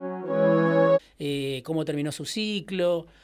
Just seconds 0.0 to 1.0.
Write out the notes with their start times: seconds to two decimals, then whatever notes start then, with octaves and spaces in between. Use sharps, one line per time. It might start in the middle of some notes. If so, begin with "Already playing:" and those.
Already playing: F#3 C#4
0.29 E3 G#3 C#4 C#5